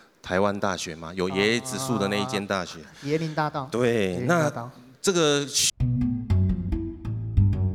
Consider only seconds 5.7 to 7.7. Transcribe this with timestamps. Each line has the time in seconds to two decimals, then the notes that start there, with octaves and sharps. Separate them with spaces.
5.80 B2
6.01 A2
6.30 F#2
6.49 F3
6.72 E4
7.05 A1
7.37 G2
7.53 F#2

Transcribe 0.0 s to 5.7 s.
台湾大学嘛，有爷爷指数的那一间大学。椰林大道。对，那这个